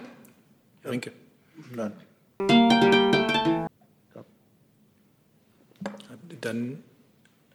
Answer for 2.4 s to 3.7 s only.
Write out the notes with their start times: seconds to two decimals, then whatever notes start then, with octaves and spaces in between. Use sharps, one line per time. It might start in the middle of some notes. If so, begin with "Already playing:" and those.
Already playing: G3
2.49 A#3 F5
2.70 G5
2.81 G3
2.92 G5
3.13 A3 G5
3.29 G5
3.34 A5
3.45 E3